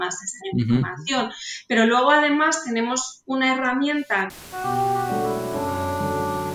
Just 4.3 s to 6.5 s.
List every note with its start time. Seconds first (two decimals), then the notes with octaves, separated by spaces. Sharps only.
4.52 F#4
4.63 B2 G4
4.94 F#4
5.09 F#3 A3 D4
5.24 E4
5.54 F#2 D4
5.99 D3 F#3